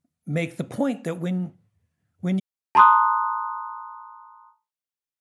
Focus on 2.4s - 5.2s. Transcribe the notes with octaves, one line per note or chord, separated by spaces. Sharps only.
A5 A#5 C6 D#6 F#6